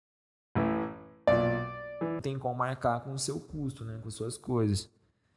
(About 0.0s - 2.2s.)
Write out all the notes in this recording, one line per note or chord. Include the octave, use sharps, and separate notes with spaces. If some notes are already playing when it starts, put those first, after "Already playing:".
A1 A2 E3
B1 A#2 D5
E3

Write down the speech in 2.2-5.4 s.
tem como marcar com o seu custo, né? Com suas coisas.